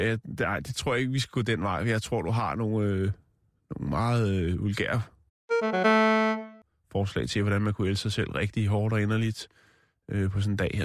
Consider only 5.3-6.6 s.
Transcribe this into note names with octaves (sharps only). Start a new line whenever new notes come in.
A#4
A3
F#3
A3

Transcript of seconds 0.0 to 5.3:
Jeg, det, ej, det tror jeg ikke, vi skal gå den vej. Jeg tror, du har nogle, øh, nogle meget øh, vulgære